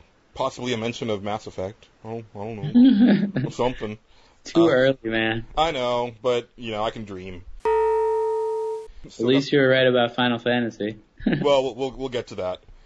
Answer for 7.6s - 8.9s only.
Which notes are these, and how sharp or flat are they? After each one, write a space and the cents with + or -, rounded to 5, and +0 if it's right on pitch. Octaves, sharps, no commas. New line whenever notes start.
A4 +0 A#5 +0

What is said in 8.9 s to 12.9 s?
At least you were right about Final Fantasy. well, we'll we'll we'll get to that.